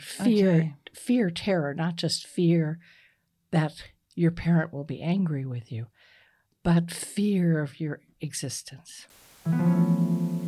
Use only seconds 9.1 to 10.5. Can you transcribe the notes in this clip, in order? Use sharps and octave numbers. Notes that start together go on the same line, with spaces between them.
E3
B3
F3
C#4
A3